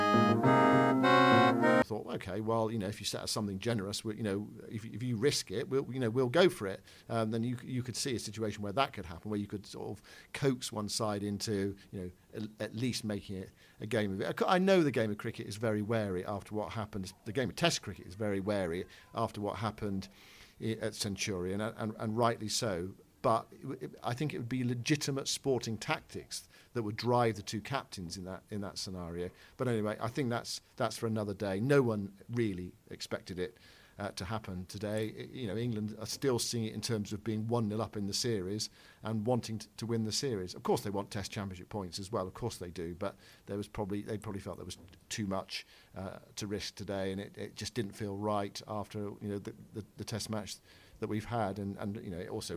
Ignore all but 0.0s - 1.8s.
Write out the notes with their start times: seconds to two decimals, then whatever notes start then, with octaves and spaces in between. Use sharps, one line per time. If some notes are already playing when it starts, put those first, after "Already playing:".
Already playing: G#2 G#4 D#5 G#5
0.14 A#2
0.29 A#2
0.43 C3 A#3 D#4 G#4
0.73 C3
1.02 C#4 F#4 C5 F#5
1.32 A#2
1.61 C4 D#4 A#4